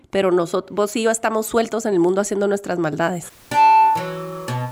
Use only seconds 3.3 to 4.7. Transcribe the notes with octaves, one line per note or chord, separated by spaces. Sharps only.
D4 G4
E3 F#3
B2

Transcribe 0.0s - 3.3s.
Pero nosotros, vos y yo estamos sueltos en el mundo haciendo nuestras maldades.